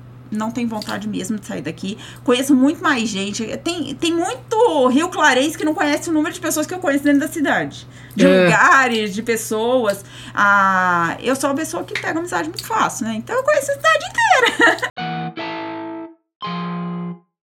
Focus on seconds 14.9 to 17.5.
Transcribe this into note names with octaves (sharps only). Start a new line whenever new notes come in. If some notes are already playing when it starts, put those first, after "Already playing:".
E3 G#3 A#3 F#5
E4 A4 E5 A5 A#5
F3 G#4 C6